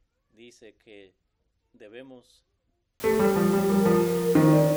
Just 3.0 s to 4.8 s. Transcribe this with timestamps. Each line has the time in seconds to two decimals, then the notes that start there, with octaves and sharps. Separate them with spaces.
3.04 A3 G4
3.19 G3
3.36 F3
3.53 G3
3.69 G3 A#4
3.85 F3
4.35 D#3 C5
4.51 D5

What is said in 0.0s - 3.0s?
dice que debemos